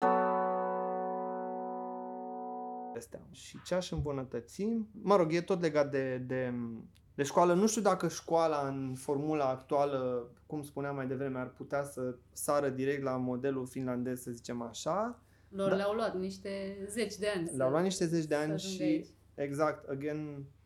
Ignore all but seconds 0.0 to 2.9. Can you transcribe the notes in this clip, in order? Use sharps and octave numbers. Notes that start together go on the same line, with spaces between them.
F#3 B3 A4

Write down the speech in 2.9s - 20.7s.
astea. Și ce aș îmbunătăți? Mă rog, e tot legat de, de, de școală. Nu știu dacă școala în formula actuală, cum spuneam mai devreme, ar putea să sară direct la modelul finlandez, să zicem așa. Lor Da. le-au luat niște zeci de ani. Le-au să- luat niște zeci de să ani ajungă și aici. Exact, again,